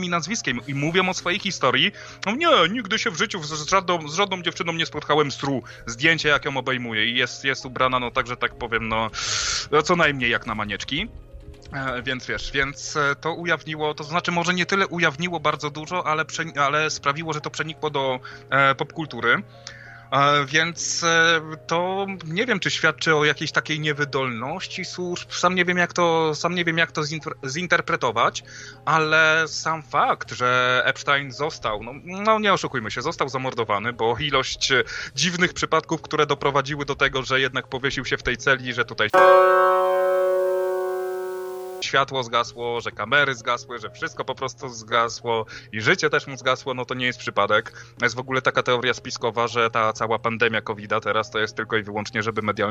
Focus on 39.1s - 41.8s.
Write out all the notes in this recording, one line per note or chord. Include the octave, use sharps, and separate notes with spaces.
F#3 C5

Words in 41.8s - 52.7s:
światło zgasło, że kamery zgasły, że wszystko po prostu zgasło i życie też mu zgasło, no to nie jest przypadek. Jest w ogóle taka teoria spiskowa, że ta cała pandemia covid teraz to jest tylko i wyłącznie, żeby medialnie